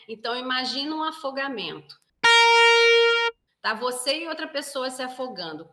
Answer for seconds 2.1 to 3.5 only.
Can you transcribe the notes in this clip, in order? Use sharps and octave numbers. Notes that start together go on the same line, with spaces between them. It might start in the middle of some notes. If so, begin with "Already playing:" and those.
A#4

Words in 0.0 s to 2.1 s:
Então imagina um afogamento.